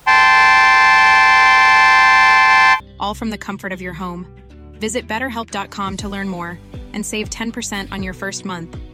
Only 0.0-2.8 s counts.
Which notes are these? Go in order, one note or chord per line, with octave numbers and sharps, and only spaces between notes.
G5 A5 C6